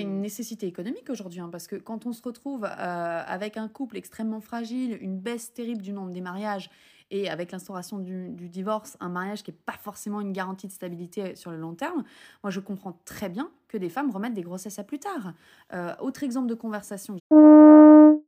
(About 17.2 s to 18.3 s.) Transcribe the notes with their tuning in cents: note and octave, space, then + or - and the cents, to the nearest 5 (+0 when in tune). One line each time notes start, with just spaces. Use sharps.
D#4 -40